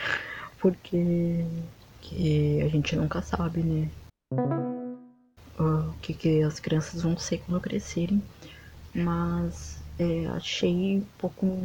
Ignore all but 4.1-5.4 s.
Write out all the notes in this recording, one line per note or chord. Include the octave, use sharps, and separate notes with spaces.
C3
B3
C#3
E4
B3